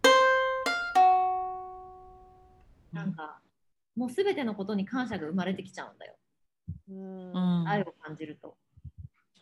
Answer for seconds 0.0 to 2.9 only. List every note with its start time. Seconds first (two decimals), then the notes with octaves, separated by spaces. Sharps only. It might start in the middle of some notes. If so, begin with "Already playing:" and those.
0.04 C5
0.66 F5
0.95 F#4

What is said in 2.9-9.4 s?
なんかもう全てのことに感謝が生まれてきちゃうんだよ。うん。うん。愛を感じると。